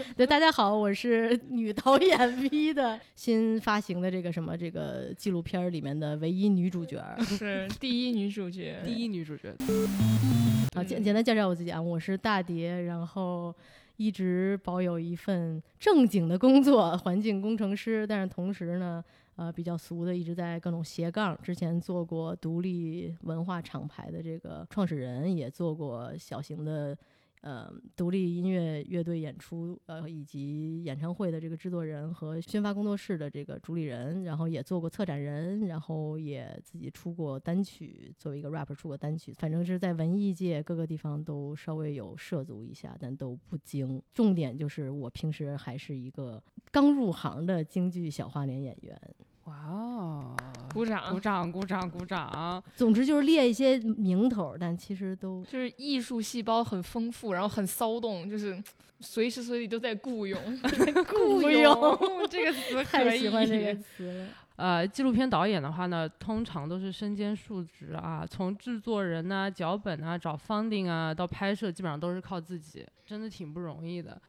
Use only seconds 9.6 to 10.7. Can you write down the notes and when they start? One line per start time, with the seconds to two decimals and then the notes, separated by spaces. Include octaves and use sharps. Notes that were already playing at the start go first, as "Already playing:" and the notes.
Already playing: C4
9.68 G3 A4
10.00 A2 A3
10.23 C4
10.31 C3 A#3
10.47 A3